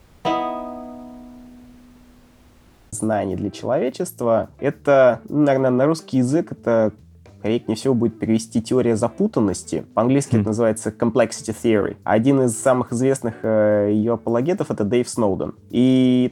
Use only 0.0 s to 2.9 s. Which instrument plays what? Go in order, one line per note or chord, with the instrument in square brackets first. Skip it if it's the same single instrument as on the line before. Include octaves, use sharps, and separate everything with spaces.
[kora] B3 D#4 E4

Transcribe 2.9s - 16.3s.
знаний для человечества. Это, наверное, на русский язык это корректнее всего будет перевести теория запутанности. По-английски mm. это называется complexity theory. Один из самых известных э, ее апологетов это Дэйв Сноуден. И